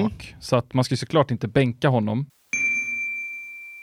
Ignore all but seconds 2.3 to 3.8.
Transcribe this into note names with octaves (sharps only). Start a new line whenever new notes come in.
D7